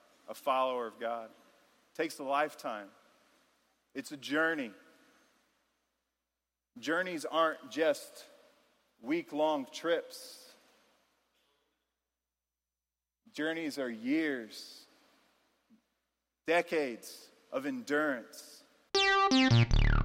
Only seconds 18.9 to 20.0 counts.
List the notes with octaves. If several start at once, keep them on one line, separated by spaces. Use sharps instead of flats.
G4
C4
A#2
D1